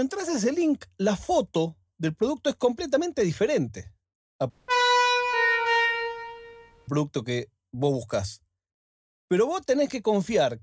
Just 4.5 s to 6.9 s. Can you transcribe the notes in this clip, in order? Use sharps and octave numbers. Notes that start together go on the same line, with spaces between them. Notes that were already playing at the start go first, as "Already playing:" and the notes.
B4
A#4
A#4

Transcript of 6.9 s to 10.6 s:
producto que vos buscas. Pero vos tenés que confiar